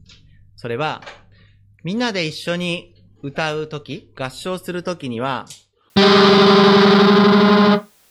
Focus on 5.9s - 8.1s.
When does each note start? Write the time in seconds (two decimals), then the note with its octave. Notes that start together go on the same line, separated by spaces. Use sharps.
5.97 G3 G#3